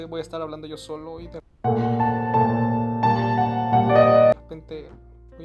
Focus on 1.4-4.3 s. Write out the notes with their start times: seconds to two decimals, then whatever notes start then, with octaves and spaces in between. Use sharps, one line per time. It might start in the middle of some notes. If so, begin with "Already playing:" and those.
1.64 A#2 A3 F#5
2.00 A5
2.34 A#2 A3 A5
3.03 A#2 G3 A#3 A5
3.38 F#5
3.72 A#2 G3 A#3 F#5
3.89 D5
3.96 D#5